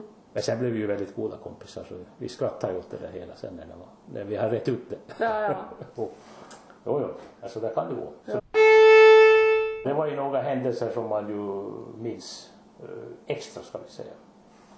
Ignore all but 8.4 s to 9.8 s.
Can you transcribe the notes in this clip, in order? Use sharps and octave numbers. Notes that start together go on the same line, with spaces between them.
A4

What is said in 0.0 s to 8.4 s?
Men sen blev vi ju väldigt goda kompisar så vi skrattade ju åt det där hela sen när, var, när vi hade rätt ut det. Ja, ja. och, jo, jo, alltså där kan det gå. Så Ja.